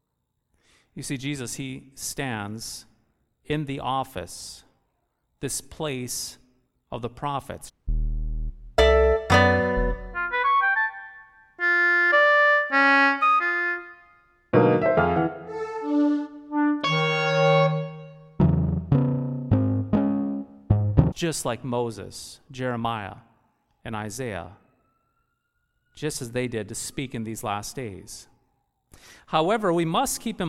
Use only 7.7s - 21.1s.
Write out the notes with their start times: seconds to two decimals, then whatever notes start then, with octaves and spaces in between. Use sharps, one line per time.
7.87 D#1
8.78 C2 A4 D5 E5
9.30 F#2 F#3 B3 D5
9.76 E1
10.15 F4
10.32 B4
10.44 C#6
10.62 G5
10.76 A5
11.61 F4
12.12 D5
12.72 C#4
13.22 D#6
13.41 F4
14.53 G#2 B2 D3 F#3 A#3 D#4
14.82 C5 E5
14.97 F2 G#4 F5 F6
15.16 E3 F#5
15.45 A4
15.80 D4
16.48 D4
16.84 D#3 C#5
18.40 E2 C#3 E3 F#3
18.92 C#3 B3
19.51 G#2 C4
19.93 G#3 A#3 C#4
20.70 G#2
20.97 D2 C3 D#3 F3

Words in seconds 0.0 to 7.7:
You see, Jesus, he stands in the office, this place of the prophets,